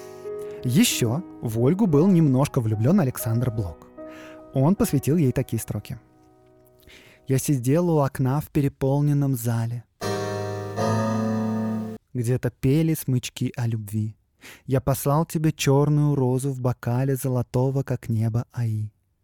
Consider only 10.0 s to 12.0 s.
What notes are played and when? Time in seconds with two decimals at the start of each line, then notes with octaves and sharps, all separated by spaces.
10.02 G#2 D#3 G3 G4 C#6 D6
10.77 A2 F3 F#3 B3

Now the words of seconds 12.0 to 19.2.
где-то пели смычки о любви. Я послал тебе черную розу в бокале золотого, как небо Аи.